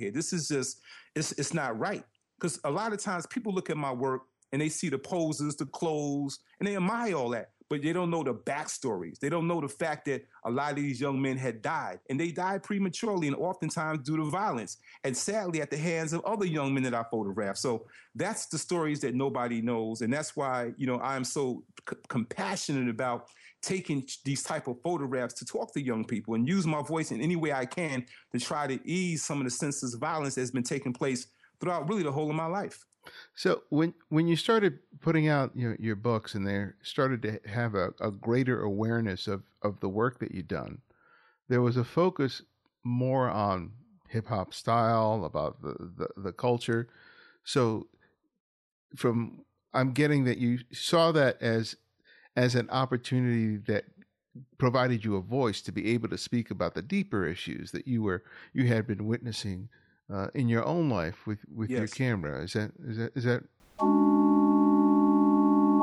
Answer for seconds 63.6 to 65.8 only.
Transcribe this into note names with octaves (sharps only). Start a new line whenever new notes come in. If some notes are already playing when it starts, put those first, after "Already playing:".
G#3 C#4 D4 F#4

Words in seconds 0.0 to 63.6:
here. This is just, it's, it's not right because a lot of times people look at my work and they see the poses, the clothes, and they admire all that, but they don't know the backstories. They don't know the fact that a lot of these young men had died, and they died prematurely and oftentimes due to violence, and sadly at the hands of other young men that I photographed. So that's the stories that nobody knows, and that's why you know I'm so c- compassionate about taking these type of photographs to talk to young people and use my voice in any way I can to try to ease some of the senseless violence that's been taking place throughout really the whole of my life. So when when you started putting out your, your books and they started to have a, a greater awareness of, of the work that you'd done, there was a focus more on hip hop style, about the, the, the culture. So from I'm getting that you saw that as as an opportunity that provided you a voice to be able to speak about the deeper issues that you were you had been witnessing uh, in your own life with with yes. your camera. Is that is that is that